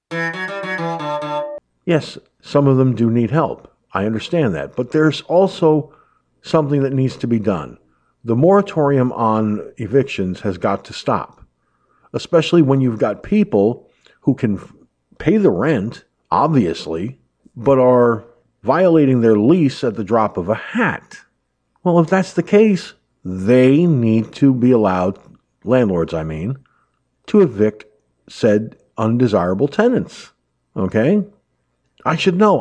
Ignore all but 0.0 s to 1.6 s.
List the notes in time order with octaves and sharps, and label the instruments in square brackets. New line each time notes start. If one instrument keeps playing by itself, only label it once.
[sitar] E3
F#3
G3
F#3
E3
D3
D3